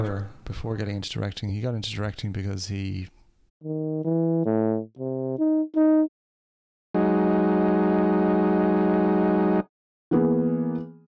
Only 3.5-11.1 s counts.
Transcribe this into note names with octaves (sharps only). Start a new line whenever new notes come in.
D#3
E3
A2
C3
D#4
D#4
F#3 G#3 D#4
E3 A#3 B3 G#4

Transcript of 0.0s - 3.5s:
before- Before getting into directing, he got into directing because he